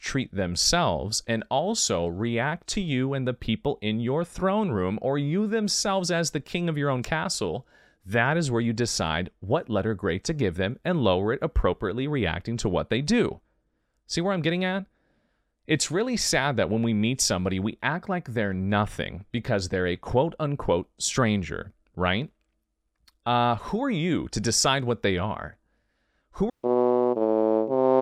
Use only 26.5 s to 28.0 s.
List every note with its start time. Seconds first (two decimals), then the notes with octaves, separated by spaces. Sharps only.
26.64 B2
27.16 A2
27.70 C3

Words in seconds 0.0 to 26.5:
treat themselves and also react to you and the people in your throne room or you themselves as the king of your own castle, that is where you decide what letter grade to give them and lower it appropriately reacting to what they do. See where I'm getting at? It's really sad that when we meet somebody, we act like they're nothing because they're a quote unquote stranger, right? Uh, who are you to decide what they are? Who